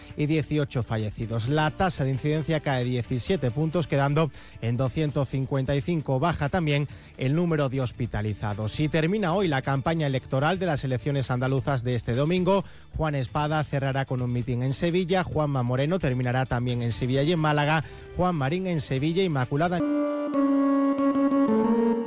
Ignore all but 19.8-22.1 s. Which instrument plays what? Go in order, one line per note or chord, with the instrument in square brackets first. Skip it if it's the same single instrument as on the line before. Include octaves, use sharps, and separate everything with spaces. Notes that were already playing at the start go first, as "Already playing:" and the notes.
Already playing: [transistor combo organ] D4
C#4
C#4
C#4
C#4
A3
A#3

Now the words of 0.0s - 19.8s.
y 18 fallecidos. La tasa de incidencia cae 17 puntos, quedando en 255. Baja también el número de hospitalizados. Y termina hoy la campaña electoral de las elecciones andaluzas de este domingo. Juan Espada cerrará con un mitin en Sevilla, Juanma Moreno terminará también en Sevilla y en Málaga, Juan Marín en Sevilla, Inmaculada